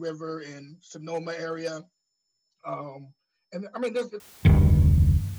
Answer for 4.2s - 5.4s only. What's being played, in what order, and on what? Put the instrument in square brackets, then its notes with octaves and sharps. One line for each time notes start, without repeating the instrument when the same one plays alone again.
[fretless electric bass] F1 D2 G2 D#3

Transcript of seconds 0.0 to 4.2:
River and Sonoma area. Um, and I mean, there's,